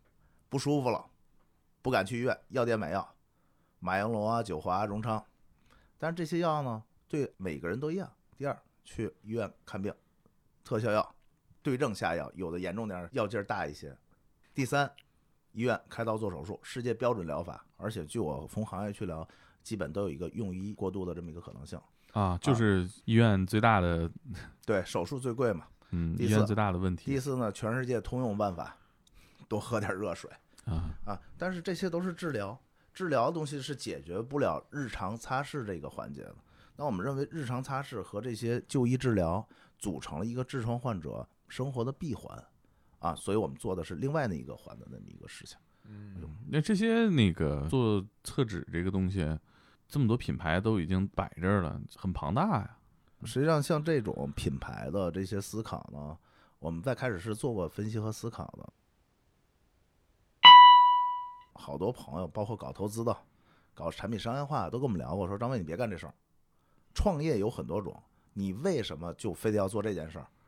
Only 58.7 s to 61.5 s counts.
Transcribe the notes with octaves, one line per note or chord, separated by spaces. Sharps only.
B5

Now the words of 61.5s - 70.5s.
好多朋友，包括搞投资的、搞产品商业化，都跟我们聊过，说张伟，你别干这事儿。创业有很多种，你为什么就非得要做这件事儿？